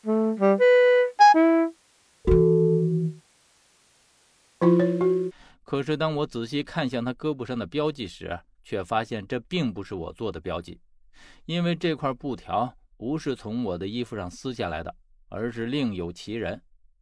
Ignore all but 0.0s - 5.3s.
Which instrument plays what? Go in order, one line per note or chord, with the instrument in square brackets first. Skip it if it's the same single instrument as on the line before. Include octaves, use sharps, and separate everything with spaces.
[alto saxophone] A3
G3
B4
G#5
E4
[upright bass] D#3 E3 [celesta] F#4 [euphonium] A4
[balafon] F3 E4 F4
C#5
F#4